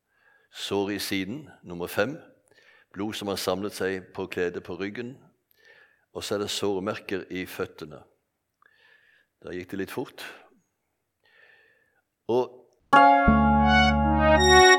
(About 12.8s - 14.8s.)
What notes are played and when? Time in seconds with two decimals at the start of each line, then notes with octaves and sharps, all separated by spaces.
12.93 C#4 F5
13.27 D2 A3
13.61 F#5
14.04 D#4
14.37 F#4 A#6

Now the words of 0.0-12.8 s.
Sår i siden, nummer fem. Blod som har samlet seg på kledet på ryggen. Og så er det sårmerker i føttene. Der gikk det litt fort. Og